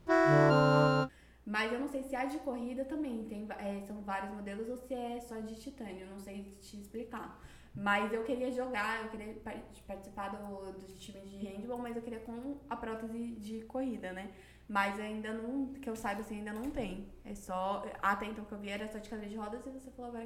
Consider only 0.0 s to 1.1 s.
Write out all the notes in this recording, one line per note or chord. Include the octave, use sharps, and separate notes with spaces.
E4 F#4
D3
C4 F6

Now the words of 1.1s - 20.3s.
Mas eu não sei se a de corrida também tem, é, são vários modelos ou se é só de titânio. Não sei te explicar. Mas eu queria jogar, eu queria par- participar do, do time de handball, mas eu queria com a prótese de corrida, né? Mas ainda não, que eu saiba assim, ainda não tem. É só. Até então que eu vi era só de cadeira de rodas e você falou agora